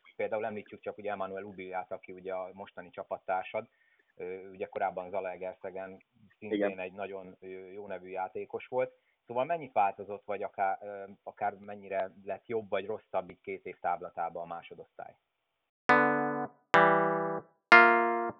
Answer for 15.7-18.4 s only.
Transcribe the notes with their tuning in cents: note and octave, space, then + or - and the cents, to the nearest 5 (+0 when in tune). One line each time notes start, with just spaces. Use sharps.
D3 +0 B3 +0
E3 +0 G3 +0
A#3 +0 F4 +0 E5 +10